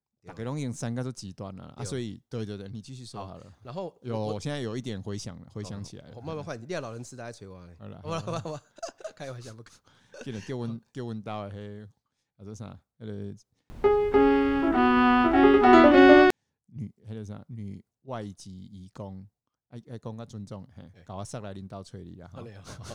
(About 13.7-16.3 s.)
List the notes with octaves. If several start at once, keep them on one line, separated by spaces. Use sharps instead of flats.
G#4
C#4 G#4
E4
B3 F#4
E4
C#4 F#4
G#4
G#4
B3 F#4
E4
D4
C#4 F#4
D4